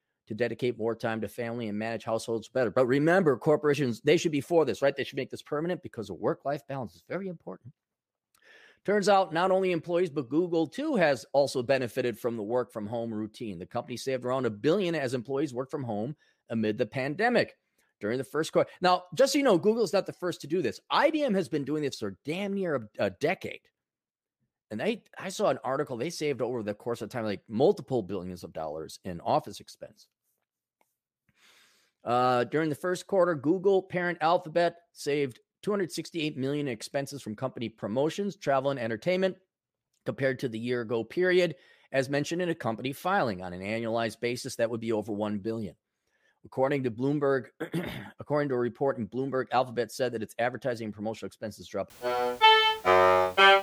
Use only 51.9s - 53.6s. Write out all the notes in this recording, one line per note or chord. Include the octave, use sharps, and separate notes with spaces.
B2
A4
F#2
G3